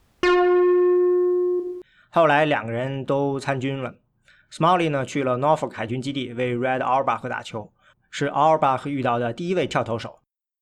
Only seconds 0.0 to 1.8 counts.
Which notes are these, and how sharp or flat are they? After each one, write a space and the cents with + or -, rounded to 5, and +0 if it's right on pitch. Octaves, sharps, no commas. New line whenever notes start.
F4 +45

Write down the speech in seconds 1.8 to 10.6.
后来两个人都参军了。Smalley 呢去了 Norfolk 海军基地为 Red Auerbach 打球，是 Auerbach 遇到的第一位跳投手。